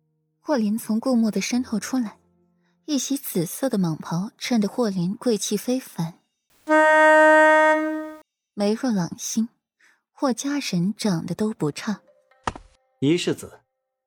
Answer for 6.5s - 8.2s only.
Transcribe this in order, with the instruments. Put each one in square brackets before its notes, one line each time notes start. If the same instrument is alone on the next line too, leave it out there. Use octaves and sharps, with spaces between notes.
[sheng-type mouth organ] D#4